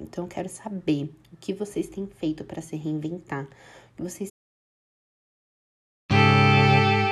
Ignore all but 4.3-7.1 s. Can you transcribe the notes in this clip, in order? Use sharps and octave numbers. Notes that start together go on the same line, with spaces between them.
G#2 C#3 G4 A4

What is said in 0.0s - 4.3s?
Então, eu quero saber o que vocês têm feito para se reinventar, o que vocês